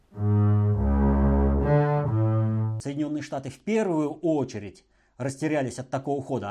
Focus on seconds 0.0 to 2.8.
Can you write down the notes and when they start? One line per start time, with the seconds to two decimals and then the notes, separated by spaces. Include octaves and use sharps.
0.15 G#2
0.77 C#2
1.62 D3
2.07 A2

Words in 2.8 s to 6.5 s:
Соединенные Штаты в первую очередь растерялись от такого хода.